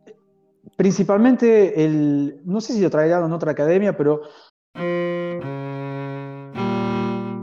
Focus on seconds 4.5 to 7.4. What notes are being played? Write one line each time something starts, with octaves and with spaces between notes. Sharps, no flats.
F3
C#3
A#2 G3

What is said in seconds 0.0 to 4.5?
Principalmente, el, no sé si lo traerán en otra academia, pero